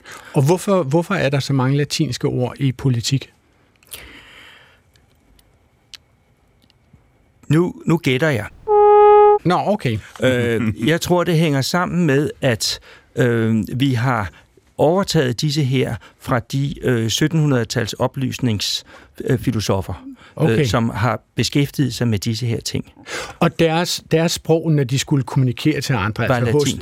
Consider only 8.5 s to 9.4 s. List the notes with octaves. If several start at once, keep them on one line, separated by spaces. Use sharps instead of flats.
G#4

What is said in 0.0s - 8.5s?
Og hvorfor, hvorfor er der så mange latinske ord i politik? Nu, nu gætter jeg.